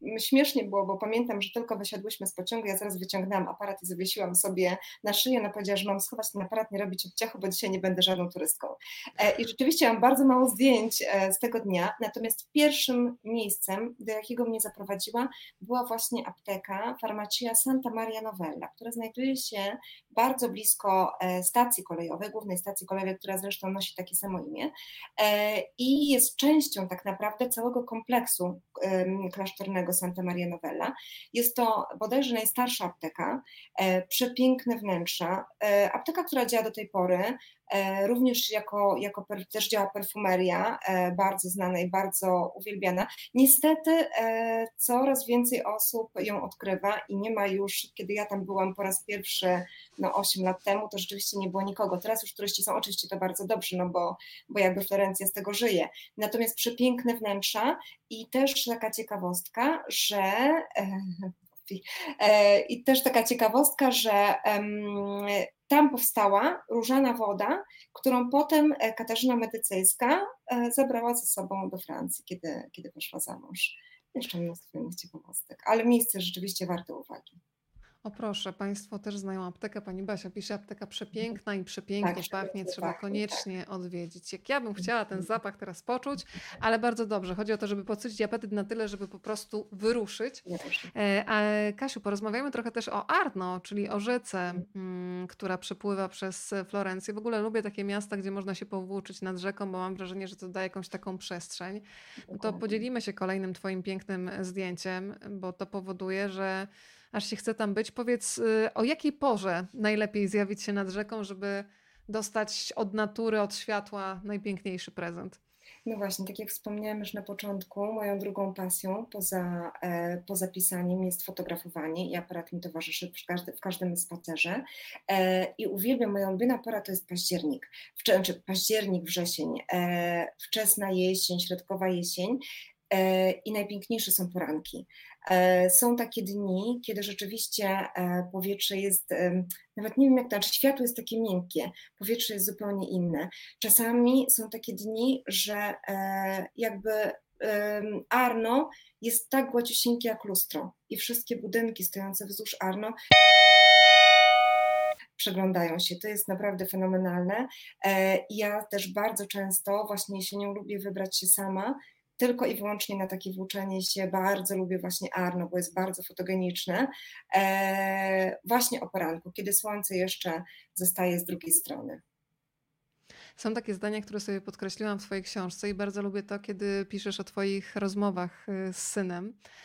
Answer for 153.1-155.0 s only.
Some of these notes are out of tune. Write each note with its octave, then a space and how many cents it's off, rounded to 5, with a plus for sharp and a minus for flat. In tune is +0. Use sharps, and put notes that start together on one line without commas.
D#5 -10 F#5 -5